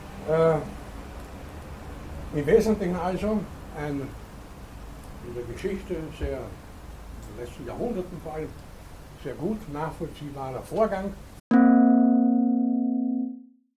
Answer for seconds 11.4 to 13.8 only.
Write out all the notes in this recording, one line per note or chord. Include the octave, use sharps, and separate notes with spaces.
A#3 C4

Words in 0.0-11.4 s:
Äh, Im Wesentlichen also ein in der Geschichte sehr, in den letzten Jahrhunderten vor allem, sehr gut nachvollziehbarer Vorgang,